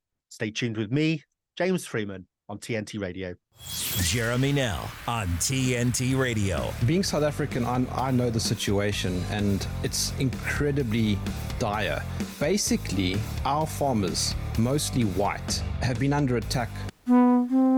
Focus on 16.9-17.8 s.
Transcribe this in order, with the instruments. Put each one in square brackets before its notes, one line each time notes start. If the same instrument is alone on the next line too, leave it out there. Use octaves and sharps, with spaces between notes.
[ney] B3
C4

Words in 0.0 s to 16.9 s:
Stay tuned with me, James Freeman, on TNT Radio. Jeremy Nell on TNT Radio. Being South African, I, I know the situation and it's incredibly dire. Basically, our farmers, mostly white, have been under attack